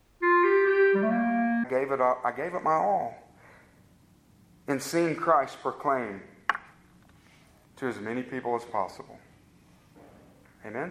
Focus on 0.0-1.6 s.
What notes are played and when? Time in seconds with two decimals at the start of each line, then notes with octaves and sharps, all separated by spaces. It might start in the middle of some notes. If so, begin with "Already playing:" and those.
0.22 F4
0.44 G4
0.66 G4
0.94 G3
1.02 A3
1.10 A#3